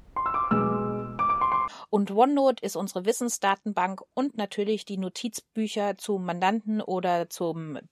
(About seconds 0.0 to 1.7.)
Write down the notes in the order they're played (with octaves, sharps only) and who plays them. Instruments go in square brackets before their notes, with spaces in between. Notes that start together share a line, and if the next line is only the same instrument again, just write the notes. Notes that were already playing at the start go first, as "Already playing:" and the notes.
[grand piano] C6
E6
D6
B2 G#3 E6
D6
D6
C6
C6